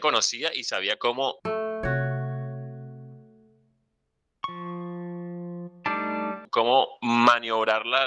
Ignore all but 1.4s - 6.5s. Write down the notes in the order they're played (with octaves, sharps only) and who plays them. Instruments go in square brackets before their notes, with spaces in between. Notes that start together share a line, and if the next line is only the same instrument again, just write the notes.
[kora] A3
[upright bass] C3 [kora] F#4 C#5
[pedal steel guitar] F3 C#6
[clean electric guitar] G3 D4 [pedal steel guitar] A3 D#4 A5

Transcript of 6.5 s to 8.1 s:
cómo maniobrar la,